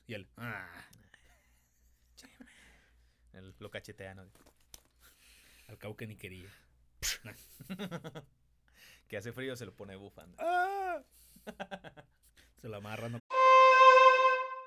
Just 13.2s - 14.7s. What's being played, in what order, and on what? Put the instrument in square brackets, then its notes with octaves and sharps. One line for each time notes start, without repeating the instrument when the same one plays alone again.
[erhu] C5